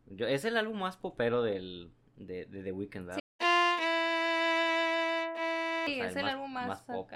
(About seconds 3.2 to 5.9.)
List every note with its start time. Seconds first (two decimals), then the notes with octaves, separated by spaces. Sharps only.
3.40 F4
3.79 E4
5.36 E4